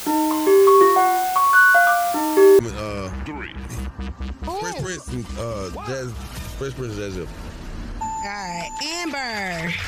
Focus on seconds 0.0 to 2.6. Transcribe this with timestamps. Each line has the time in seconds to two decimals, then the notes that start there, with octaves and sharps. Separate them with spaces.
0.07 D#4
0.31 C6
0.47 G4
0.67 C#6
0.81 F4
0.96 F#5
1.36 C#6
1.53 F#6
1.74 F5
1.87 D6
2.14 D#4
2.37 G4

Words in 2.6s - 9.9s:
mean, uh, three. Fresh Prince and uh, Jazz. Fresh Prince and Jazz. All right, Amber.